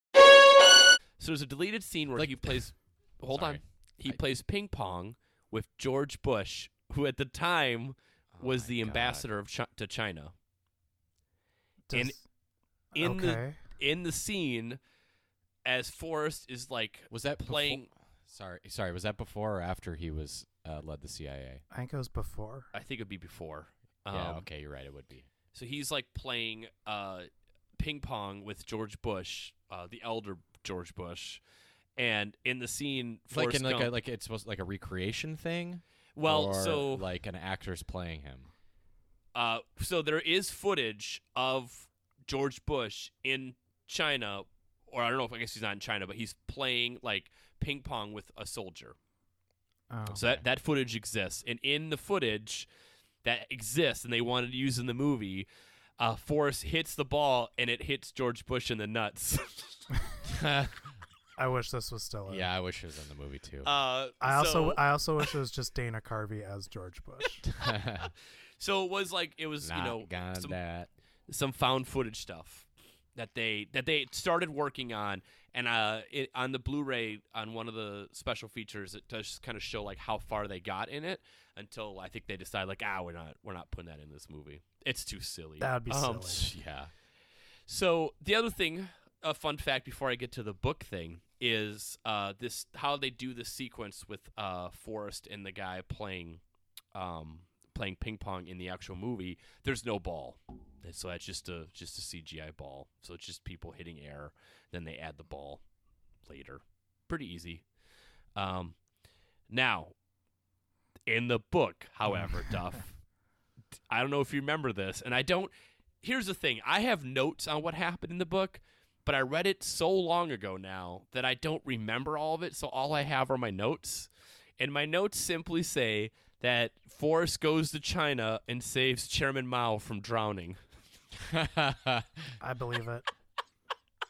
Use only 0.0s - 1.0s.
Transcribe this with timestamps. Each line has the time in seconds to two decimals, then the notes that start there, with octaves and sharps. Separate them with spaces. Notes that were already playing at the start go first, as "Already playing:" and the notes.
0.16 C#5
0.62 F#6